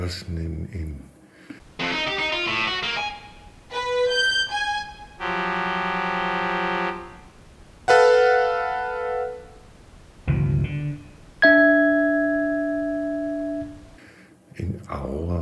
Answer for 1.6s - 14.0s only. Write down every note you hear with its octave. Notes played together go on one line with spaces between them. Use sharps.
F2
D#4
G4
D#4
F4
A2
F#4
A#3
G#5
B4
G6
G#5
F3 F#3 G4
A4 B4 F5 F#5
G1 C#2 B2 E3
D3
D4 E5 G#6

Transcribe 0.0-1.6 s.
jo sådan en, en,